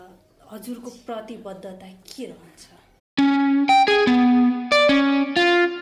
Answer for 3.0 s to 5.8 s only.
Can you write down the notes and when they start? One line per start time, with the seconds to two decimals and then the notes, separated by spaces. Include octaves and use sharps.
3.18 C#4
3.69 G5
3.88 G#4
4.07 B3
4.72 D5
4.89 C#4
5.36 F4